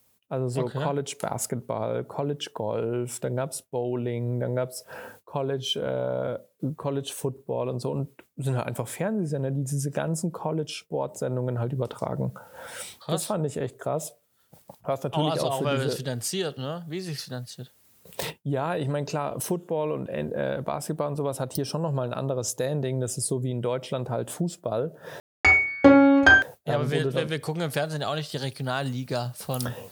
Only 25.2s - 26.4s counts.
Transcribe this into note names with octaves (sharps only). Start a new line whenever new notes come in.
C#7
C#4
G6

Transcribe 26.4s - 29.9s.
Ja, ähm, aber wir, wir, wir, gucken im Fernsehen auch nicht die Regionalliga von.